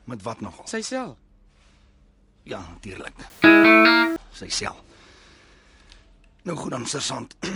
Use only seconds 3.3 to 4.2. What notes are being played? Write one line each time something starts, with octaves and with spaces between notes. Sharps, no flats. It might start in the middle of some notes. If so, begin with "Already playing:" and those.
G#3 E4
A3
A#3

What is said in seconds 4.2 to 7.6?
sy sel. Nou goed dan, sergeant.